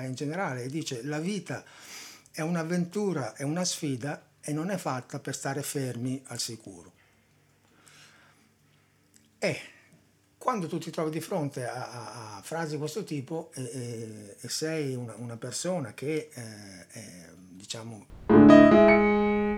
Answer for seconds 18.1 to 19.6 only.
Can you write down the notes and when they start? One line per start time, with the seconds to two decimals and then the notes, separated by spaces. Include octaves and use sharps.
18.29 A2 D3 G#3
18.49 E4 D#5
18.71 G#3 E4
18.88 C#7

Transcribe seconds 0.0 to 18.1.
in generale dice la vita è un'avventura, è una sfida e non è fatta per stare fermi al sicuro. E quando tu ti trovi di fronte a, a, frasi di questo tipo e, e, e sei una, una, persona che eh, è, diciamo,